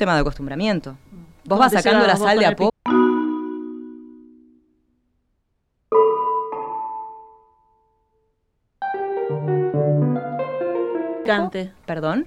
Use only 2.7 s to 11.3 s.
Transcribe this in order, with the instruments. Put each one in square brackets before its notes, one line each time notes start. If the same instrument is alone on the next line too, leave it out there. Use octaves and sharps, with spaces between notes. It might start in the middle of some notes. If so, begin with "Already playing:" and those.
[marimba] B3 D#4 F#4
[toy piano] A4 B5
A5
[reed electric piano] G5
G4
A#4
D3
F#4
D3
B3
F5
C5
F4
A#4
E4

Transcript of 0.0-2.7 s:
tema de acostumbramiento. Vos vas sacando la sal de a poco.